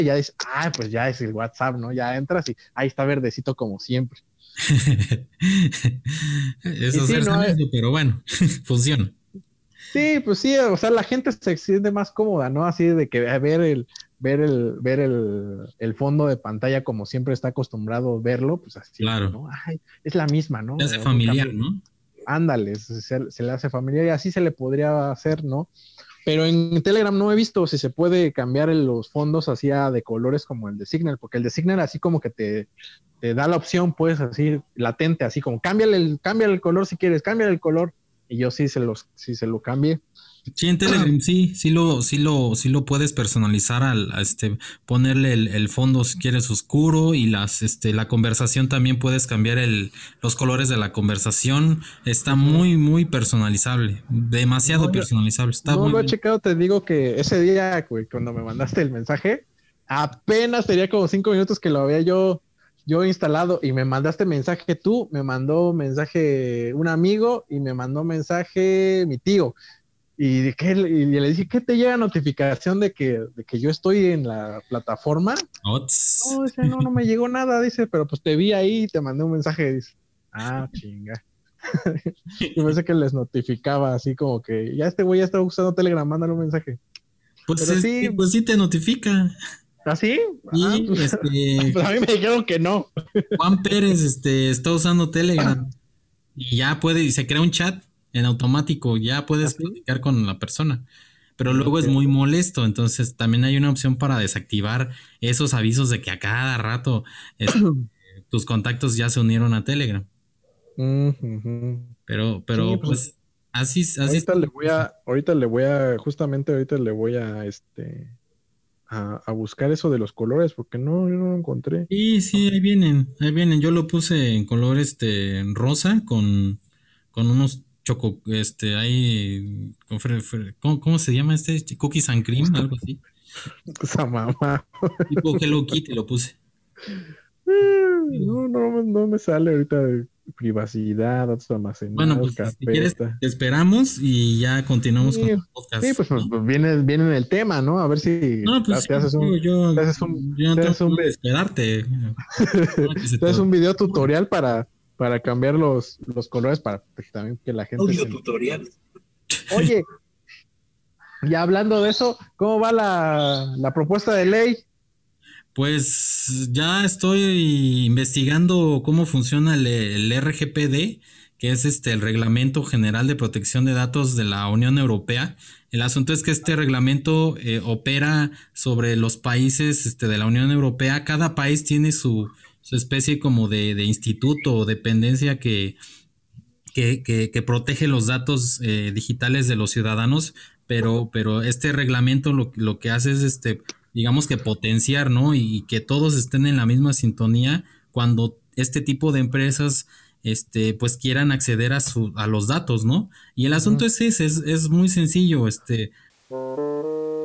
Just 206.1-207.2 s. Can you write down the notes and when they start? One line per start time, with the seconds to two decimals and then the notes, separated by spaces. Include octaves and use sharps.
206.31 C3
206.57 D3
206.83 D#3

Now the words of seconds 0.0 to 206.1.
y ya dices, ah, pues ya es el WhatsApp, ¿no? Ya entras y ahí está verdecito como siempre. Eso sí, no, pero bueno, funciona. Sí, pues sí, o sea, la gente se siente más cómoda, ¿no? Así de que ver el, ver el, ver el, fondo de pantalla como siempre está acostumbrado a verlo, pues así, claro. ¿no? es la misma, ¿no? Se hace familiar, ¿no? Ándale, se, le hace familiar y así se le podría hacer, ¿no? Pero en Telegram no he visto si se puede cambiar los fondos así de colores como el de Signal, porque el de Signal así como que te, te da la opción, pues así latente, así como cámbiale el, el color si quieres, cámbiale el color. Y yo sí se los, sí se lo cambie. Sí, en Telegram sí, sí lo, sí lo, sí lo puedes personalizar al, este, ponerle el, fondo si quieres oscuro y las, este, la conversación también puedes cambiar el, los colores de la conversación. Está muy, muy personalizable, demasiado personalizable. Está no lo he checado, te digo que ese día, cuando me mandaste el mensaje, apenas tenía como cinco minutos que lo había yo, yo instalado y me mandaste mensaje tú, me mandó mensaje un amigo y me mandó mensaje mi tío. Y, que, y le dije, ¿qué te llega notificación de que, de que yo estoy en la plataforma? No, dice, no, no me llegó nada, dice, pero pues te vi ahí y te mandé un mensaje, dice, ah, chinga. y pensé que les notificaba así como que, ya este güey ya está usando Telegram, mándale un mensaje. Pues, sí, pues sí te notifica. ¿Ah, sí? Ah, pues, este, pues a mí me dijeron que no. Juan Pérez este, está usando Telegram y ya puede, y se crea un chat en automático, ya puedes platicar con la persona. Pero luego es muy molesto, entonces también hay una opción para desactivar esos avisos de que a cada rato este, tus contactos ya se unieron a Telegram. Pero, pero pues, pues, así, así ahorita le voy a, ahorita le voy a, justamente ahorita le voy a este a, buscar eso de los colores, porque no, yo no lo encontré. Sí, sí, ahí vienen, ahí vienen. Yo lo puse en color este rosa con, con unos choco, este, hay, ¿cómo, ¿cómo, se llama este? Cookies and cream, algo así. Esa mamá. Tipo Hello Kitty lo puse. No, no, no me sale ahorita privacidad, datos almacenados. Bueno, pues si quieres, te esperamos y ya continuamos con el podcast. Sí, pues, pues, pues, viene, viene en el tema, ¿no? A ver si no, pues, te haces un, yo, te haces un, yo no tengo un, esperarte. te haces un video tutorial para para cambiar los, los colores para que también que la gente. Audio tutorial. Oye, y hablando de eso, ¿cómo va la, la propuesta de ley? Pues ya estoy investigando cómo funciona el, RGPD, que es este el Reglamento General de Protección de Datos de la Unión Europea. El asunto es que este reglamento eh, opera sobre los países este, de la Unión Europea. Cada país tiene su, especie como de, instituto o dependencia que, que, protege los datos eh, digitales de los ciudadanos, pero, pero este reglamento lo, lo que hace es este digamos que potenciar, ¿no? Y, que todos estén en la misma sintonía cuando este tipo de empresas este, pues quieran acceder a, su, a los datos, ¿no? Y el asunto es ese, es, muy sencillo, este,